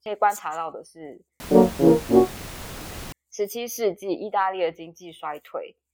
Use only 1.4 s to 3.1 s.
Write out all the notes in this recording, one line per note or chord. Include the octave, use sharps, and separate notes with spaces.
D3 F#3 A#3
C#3 E3 A#3 E4 A#4
A#2 A#3 C#4 F#4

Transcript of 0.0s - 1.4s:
可以观察到的是，